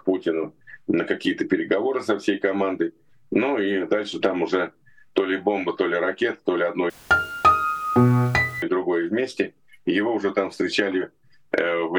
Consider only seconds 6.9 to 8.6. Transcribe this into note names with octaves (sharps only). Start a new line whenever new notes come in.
F6
D#6
B2
B6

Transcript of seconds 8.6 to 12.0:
и другое вместе. Его уже там встречали э, в